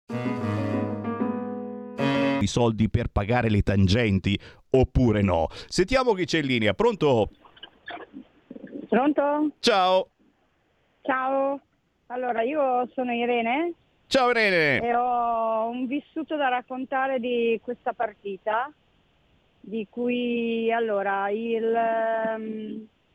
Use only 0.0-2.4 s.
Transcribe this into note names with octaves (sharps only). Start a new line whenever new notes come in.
B2 A#3
G#3 B3
G#2 A#3
A#3 C#4
G#3 B3
A#3
A#3
G#3 B3
C#3 A#3 C#4
A#3 C#4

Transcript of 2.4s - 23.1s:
i soldi per pagare le tangenti oppure no? Sentiamo chi c'è in linea. Pronto? Pronto? ciao. Ciao. Allora, io sono Irene ciao Irene e ho un vissuto da raccontare di questa partita, di cui allora il, ehm,